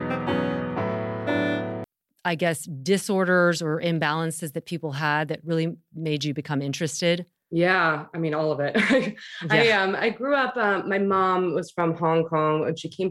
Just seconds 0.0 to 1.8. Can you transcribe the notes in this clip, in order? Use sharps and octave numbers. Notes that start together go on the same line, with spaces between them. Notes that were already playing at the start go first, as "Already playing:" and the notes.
Already playing: E2 B2 F#3 B3 D#4
C4
E2 B2 F#3 B3 C#4 D#4
A2 F#3 B3 E4
A2 F#3 B3 D4 E4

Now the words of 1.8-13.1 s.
i guess disorders or imbalances that people had that really made you become interested? Yeah i mean all of it. Yeah. i um i grew up um, my mom was from hong kong and she came